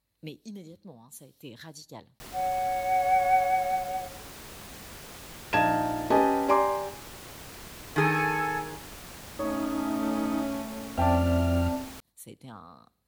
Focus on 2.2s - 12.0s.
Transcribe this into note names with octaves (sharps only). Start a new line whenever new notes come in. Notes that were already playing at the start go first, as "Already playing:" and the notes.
C#5 F#5
A#1 D#4 F5 A5 G#6 E7
C#4 G4 B4 D#5 G#5 A5
G4 D5 G#5 A#5 C6 D6
D#3 G#4 A4 G#5
A3 C#4 D#4 C#5
F2 C4 D5 E5 G5 A5 F6